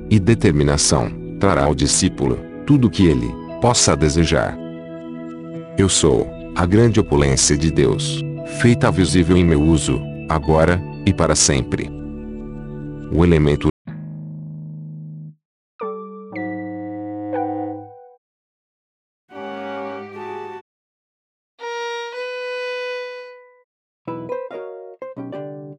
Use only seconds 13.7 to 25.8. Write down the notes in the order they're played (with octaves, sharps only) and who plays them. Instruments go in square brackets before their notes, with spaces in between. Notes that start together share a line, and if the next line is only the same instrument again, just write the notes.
[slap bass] D#3 G#3 A#3
[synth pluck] G3 A4 D6
[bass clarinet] G#2 [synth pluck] F#3 B6
[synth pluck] B4 F#5 G5
[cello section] G#2 G4 [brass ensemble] A#3 C#4 [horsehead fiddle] F#5
[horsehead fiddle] F#4 A5 [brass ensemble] G#4
[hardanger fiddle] A#4
B4
[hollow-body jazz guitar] B1 E2 E4 B4 E5
B4 C5
F#4 A#4 C#5 D#5 F5
C5
B1 C#4 G4
C2 D3 C#4 G4 D5